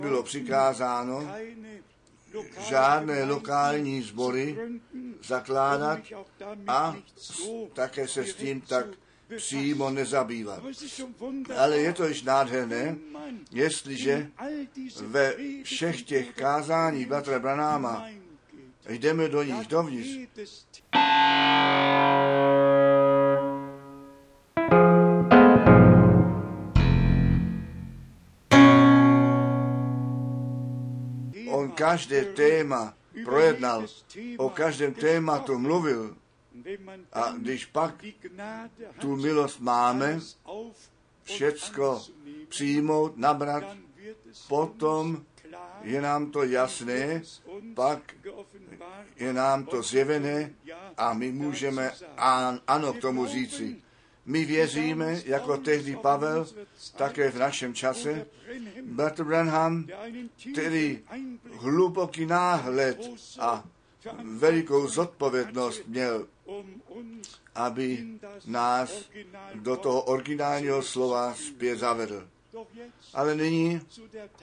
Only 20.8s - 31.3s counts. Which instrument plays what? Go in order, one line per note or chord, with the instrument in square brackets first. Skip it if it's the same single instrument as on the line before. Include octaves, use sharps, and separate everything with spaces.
[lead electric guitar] C#3 A5
[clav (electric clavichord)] E4
F3 G#4
G#3 A3 B3 C5 D#5 F5
B1 G#2 F3 D#4
[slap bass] F1 E2
[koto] B2 C#4